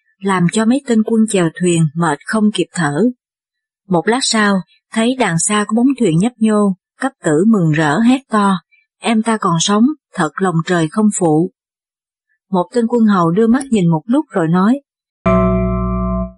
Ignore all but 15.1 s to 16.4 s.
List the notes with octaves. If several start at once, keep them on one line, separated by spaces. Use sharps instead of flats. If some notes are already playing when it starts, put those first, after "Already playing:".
A#1 F#3 E5 C6 D6